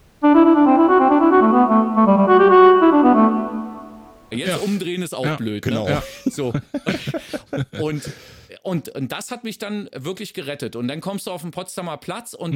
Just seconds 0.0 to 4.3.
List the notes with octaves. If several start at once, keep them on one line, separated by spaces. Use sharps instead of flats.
D4
E4
E4
D4
C4
E4
F#4
C4
D4
E4
F#4
A3
B3
A3
A3
G3
G3
F#4
G4
F#4
E4
D4
B3
A3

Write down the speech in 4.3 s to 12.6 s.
Jetzt ja. umdrehen ist auch ja, blöd. Genau. Ne? So. und und, und das hat mich dann wirklich gerettet. Und dann kommst du auf den Potsdamer Platz und mhm.